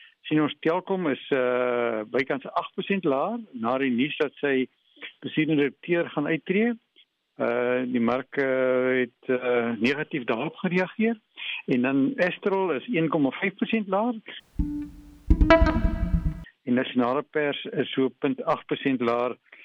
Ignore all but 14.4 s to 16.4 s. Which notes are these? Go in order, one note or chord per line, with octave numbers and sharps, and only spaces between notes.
D4
E4
D#4
E4
E4
D#4
A#3
A3
F#3
F3
E3
D#3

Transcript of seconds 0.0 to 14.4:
sien ons Telkom is uh bykans 8% laer na die nuus dat sy bestuurende direkteur gaan uittreë. Uh die mark uh, het uh, negatief daarop gereageer en dan Astral is 1,5% laer